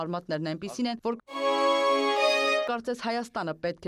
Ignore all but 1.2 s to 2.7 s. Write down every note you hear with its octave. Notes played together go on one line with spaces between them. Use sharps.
C#4 E4 G#4 C#5 C#6
C#4 G#4
D#5 D#6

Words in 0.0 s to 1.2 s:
արմատներն այնպիսին են, որ